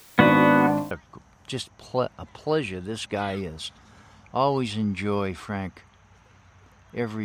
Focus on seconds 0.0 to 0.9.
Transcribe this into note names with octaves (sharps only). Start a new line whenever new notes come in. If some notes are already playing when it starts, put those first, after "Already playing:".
G#1 D#3 B3 D4 F#4 D5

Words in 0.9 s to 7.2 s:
a just ple- a pleasure this guy is. Always enjoy Frank every